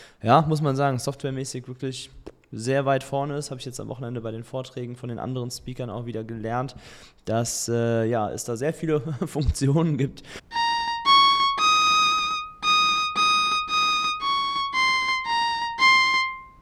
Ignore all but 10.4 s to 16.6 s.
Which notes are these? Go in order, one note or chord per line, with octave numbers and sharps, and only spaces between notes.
A#5
C#6
D#6
D#6
D#6
D#6
C#6
C6
A#5
C6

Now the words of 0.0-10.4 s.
ja, muss man sagen, softwaremäßig wirklich sehr weit vorne ist, habe ich jetzt am Wochenende bei den Vorträgen von den anderen Speakern auch wieder gelernt, dass äh, ja, es da sehr viele Funktionen gibt,